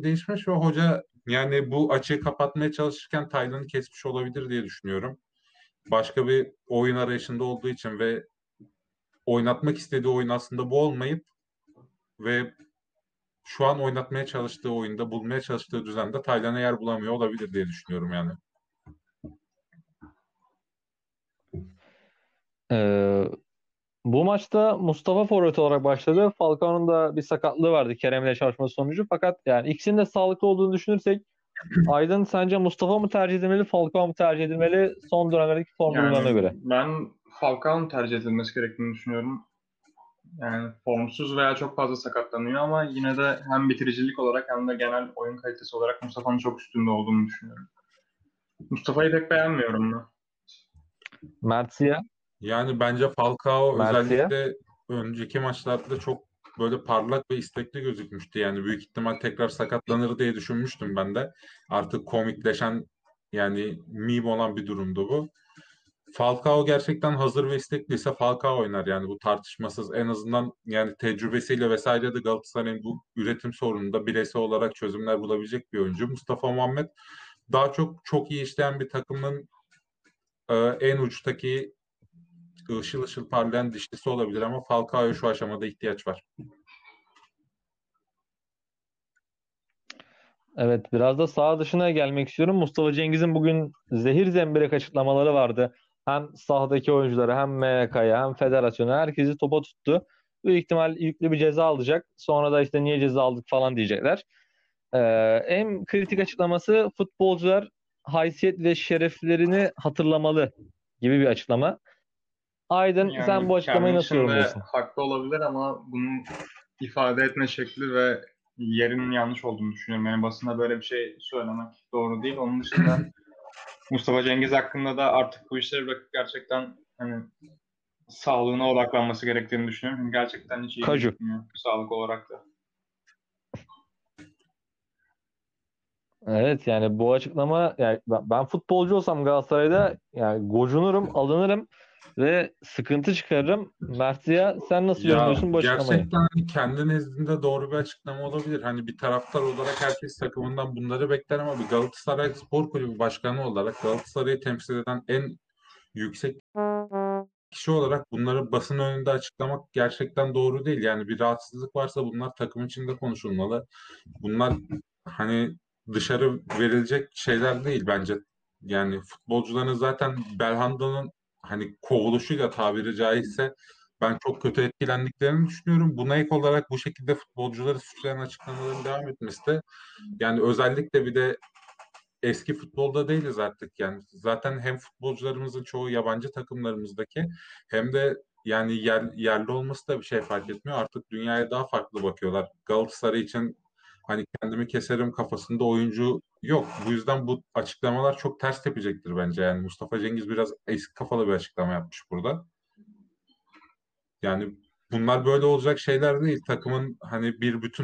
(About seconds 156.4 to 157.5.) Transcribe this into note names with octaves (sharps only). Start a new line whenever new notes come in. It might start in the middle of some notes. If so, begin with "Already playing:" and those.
G#3
G3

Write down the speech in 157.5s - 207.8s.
kişi olarak bunları basın önünde açıklamak gerçekten doğru değil. Yani bir rahatsızlık varsa bunlar takım içinde konuşulmalı. Bunlar hani dışarı verilecek şeyler değil bence. Yani futbolcuların zaten Belhanda'nın hani kovuluşuyla tabiri caizse ben çok kötü etkilendiklerini düşünüyorum. Buna ek olarak bu şekilde futbolcuları suçlayan açıklamaların devam etmesi de yani özellikle bir de eski futbolda değiliz artık yani. Zaten hem futbolcularımızın çoğu yabancı takımlarımızdaki hem de yani yer, yerli olması da bir şey fark etmiyor. Artık dünyaya daha farklı bakıyorlar. Galatasaray için hani kendimi keserim kafasında oyuncu yok. Bu yüzden bu açıklamalar çok ters tepecektir bence. Yani Mustafa Cengiz biraz eski kafalı bir açıklama yapmış burada. Yani bunlar böyle olacak şeyler değil. Takımın hani bir bütün